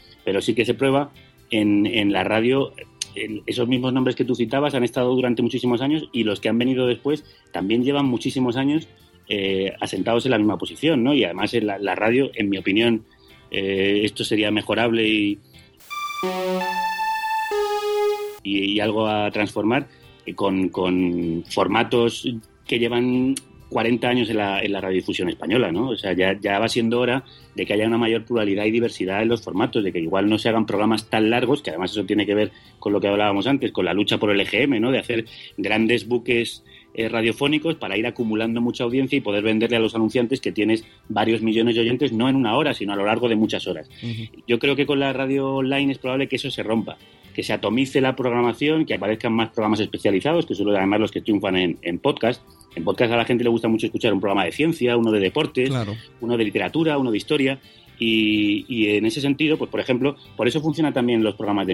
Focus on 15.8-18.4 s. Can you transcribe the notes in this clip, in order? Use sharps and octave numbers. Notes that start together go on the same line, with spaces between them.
D6
F#3
A5
G#4